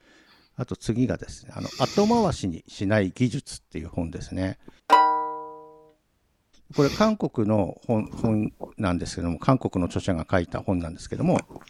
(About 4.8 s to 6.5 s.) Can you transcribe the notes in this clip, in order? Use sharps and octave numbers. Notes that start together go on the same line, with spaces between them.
D#3 B5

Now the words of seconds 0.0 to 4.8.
あと次がですね、あの、後回しにしない技術っていう本ですね。